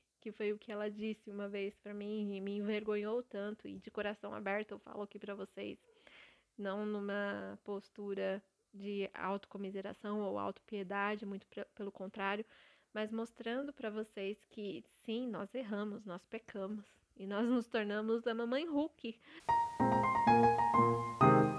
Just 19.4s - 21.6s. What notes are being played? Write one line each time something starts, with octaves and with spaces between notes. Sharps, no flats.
A#5
A#2 G#3 C4 A#5
A#5
C6
A#5
A#2 A#3 G#5
G#5
A#5
A#2 A#3 C6
C3 D#3 G#3 C4 D#6